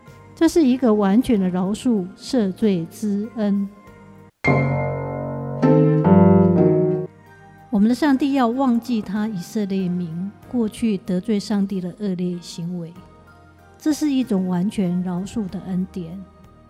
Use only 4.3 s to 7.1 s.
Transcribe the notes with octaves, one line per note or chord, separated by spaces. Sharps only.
F#1 C7
D#3 C4 A4
G2 F3
D#3 F#3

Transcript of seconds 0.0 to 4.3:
这是一个完全的饶恕赦罪之恩。